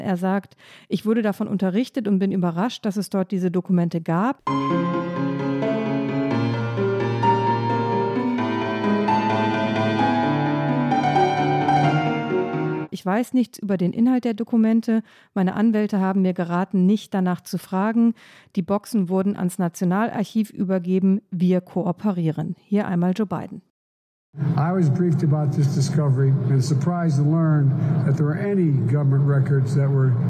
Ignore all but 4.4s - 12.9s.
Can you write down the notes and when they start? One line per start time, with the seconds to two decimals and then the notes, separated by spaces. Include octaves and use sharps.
4.47 C#3 C6
4.70 F3
4.93 F3
5.16 C#3
5.39 C#3
5.62 A3
5.86 C#3
6.09 C#3
6.31 A#2
6.54 A#2
6.77 G3
7.00 A#2
7.23 G3 A#5
7.47 A#2
7.70 A#3
7.92 G3
8.16 B3
8.38 A2
8.61 A2
8.84 G#3
9.08 A2 A5
9.30 A2
9.54 A2
9.76 A2
9.99 B3 G#5
10.23 D3
10.46 D3
10.68 B3
10.91 D3 G5
11.03 F#5
11.15 F#3 G5
11.37 D3 F#5
11.61 D3
11.68 G5
11.76 F#5
11.83 D#3 F5
12.06 A#3
12.30 F#3
12.53 D#3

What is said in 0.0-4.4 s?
Er sagt, ich wurde davon unterrichtet und bin überrascht, dass es dort diese Dokumente gab.